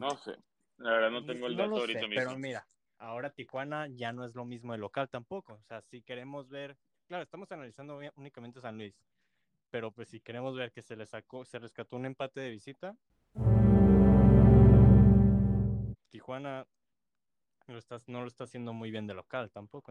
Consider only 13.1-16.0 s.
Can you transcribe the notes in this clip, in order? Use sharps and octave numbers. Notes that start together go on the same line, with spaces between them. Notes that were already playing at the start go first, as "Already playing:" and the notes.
C2 F#2 A2 G3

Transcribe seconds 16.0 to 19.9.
Tijuana lo está- no lo está haciendo muy bien de local tampoco.